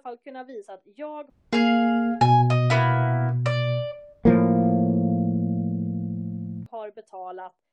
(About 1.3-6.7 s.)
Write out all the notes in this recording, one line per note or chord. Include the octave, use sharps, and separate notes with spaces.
A#3 G#4 F5
B2 G#5
D#5
A#3 B3 E4
D5
A2 F3 A#3